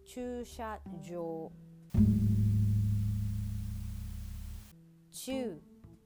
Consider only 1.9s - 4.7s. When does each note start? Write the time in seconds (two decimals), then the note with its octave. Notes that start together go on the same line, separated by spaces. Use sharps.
1.94 D1 G#2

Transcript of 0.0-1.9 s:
駐車場。